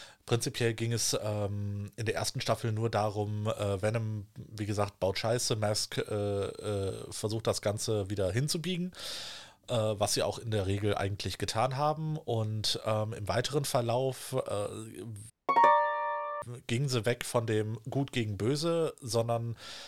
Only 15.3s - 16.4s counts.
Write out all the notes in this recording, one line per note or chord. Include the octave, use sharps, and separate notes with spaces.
C#6
A#5
D5